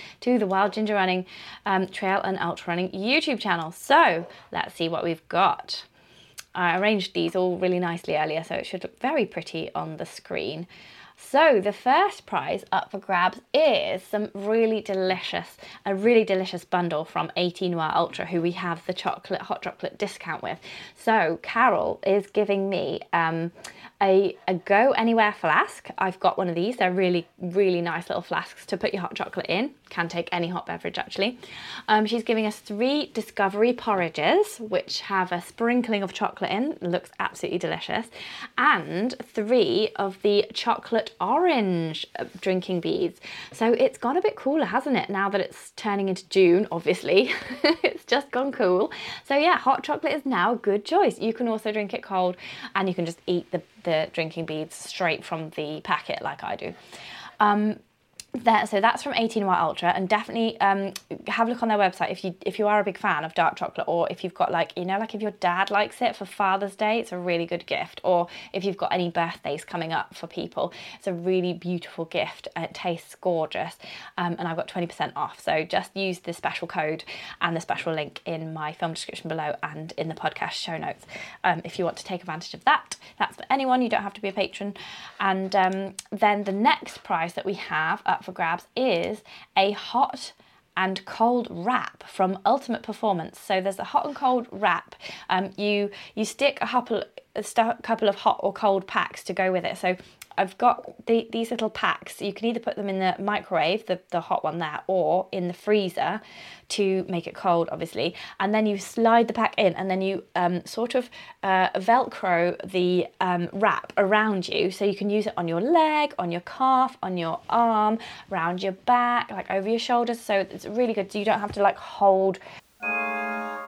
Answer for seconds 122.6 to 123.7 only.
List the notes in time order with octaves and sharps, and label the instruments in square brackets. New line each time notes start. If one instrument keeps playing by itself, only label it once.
[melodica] G#3 D#4 C#5 [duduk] A3 [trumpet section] F5 [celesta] D#7